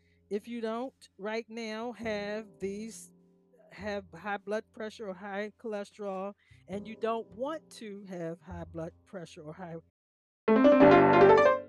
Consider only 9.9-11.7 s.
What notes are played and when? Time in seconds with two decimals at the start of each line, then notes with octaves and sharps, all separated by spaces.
10.48 A3
10.56 C4
10.64 D4
10.72 C4
10.80 G1 G2 G3 D4
10.91 F4
11.13 F4
11.21 G4
11.29 A4
11.37 D5
11.45 C5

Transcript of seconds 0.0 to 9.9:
if you don't right now have these have high blood pressure or high cholesterol and you don't want to have high blood pressure or high